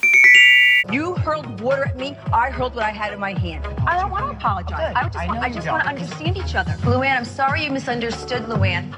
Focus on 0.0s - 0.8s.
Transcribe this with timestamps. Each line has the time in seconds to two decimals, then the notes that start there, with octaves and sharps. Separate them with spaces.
0.03 D7
0.14 C#7
0.24 B6
0.35 F7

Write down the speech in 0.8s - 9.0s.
You hurled water at me. I hurled what I had in my hand. I don't want to apologize. Oh, I just, I, want, I just want to understand each other. Luann, I'm sorry you misunderstood, Luann.